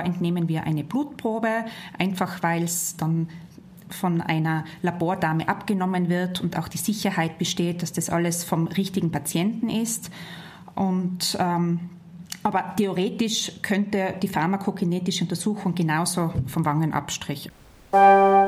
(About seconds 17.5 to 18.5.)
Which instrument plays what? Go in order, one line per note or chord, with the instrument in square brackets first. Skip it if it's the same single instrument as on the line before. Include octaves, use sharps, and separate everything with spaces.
[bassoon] G3 [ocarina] G5